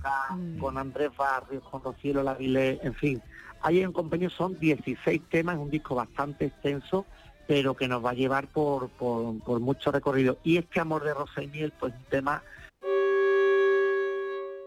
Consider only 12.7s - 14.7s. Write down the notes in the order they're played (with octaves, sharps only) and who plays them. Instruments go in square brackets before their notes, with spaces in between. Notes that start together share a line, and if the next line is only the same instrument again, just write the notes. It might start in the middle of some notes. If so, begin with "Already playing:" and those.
[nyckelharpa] G4 C#5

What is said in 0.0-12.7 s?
Roca, con Andrés Barrios, con Rocío Lavilé, en fin. Ahí en compañía son 16 temas, un disco bastante extenso, pero que nos va a llevar por, por, por mucho recorrido. Y este amor de Rosa y Miel, pues un tema